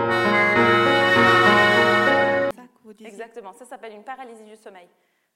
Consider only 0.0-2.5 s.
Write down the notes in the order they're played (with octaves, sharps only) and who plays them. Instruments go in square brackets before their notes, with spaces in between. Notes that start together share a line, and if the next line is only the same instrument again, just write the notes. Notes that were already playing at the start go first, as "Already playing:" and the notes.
Already playing: [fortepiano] A#2 C#4
[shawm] F#4
[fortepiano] G#3
[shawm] G#4
[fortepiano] A#2 [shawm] F#4
[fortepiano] C#4
A#2
G#3
A#2
C#4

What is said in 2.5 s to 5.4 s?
ça que vous dites Exactement, ça s'appelle une paralysie du sommeil.